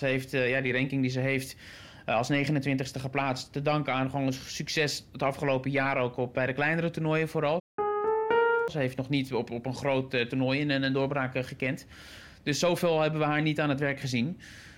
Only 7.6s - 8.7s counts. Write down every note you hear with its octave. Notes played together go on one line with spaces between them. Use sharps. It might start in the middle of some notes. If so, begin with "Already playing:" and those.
G#4
A4
A#4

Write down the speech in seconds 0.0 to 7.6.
Ze heeft eh, ja, die ranking die ze heeft eh, als 29ste geplaatst te danken aan gewoon een succes het afgelopen jaar ook op bij de kleinere toernooien vooral.